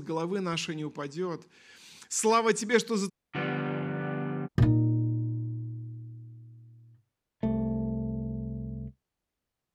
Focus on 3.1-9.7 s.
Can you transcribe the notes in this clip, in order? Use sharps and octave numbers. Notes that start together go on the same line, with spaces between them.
D3 F3 G3 B3
A#2 D#4
C2 A3